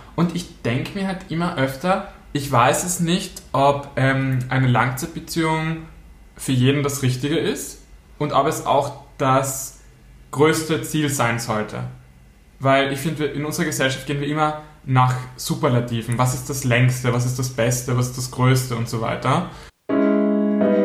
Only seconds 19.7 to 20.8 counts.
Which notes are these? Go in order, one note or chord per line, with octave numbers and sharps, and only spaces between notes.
G#3 C#4 E4
G3 B3 D#4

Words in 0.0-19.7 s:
Und ich denke mir halt immer öfter, ich weiß es nicht, ob ähm, eine Langzeitbeziehung für jeden das Richtige ist und ob es auch das größte Ziel sein sollte. Weil ich finde, in unserer Gesellschaft gehen wir immer nach Superlativen. Was ist das längste, was ist das Beste, was ist das Größte und so weiter.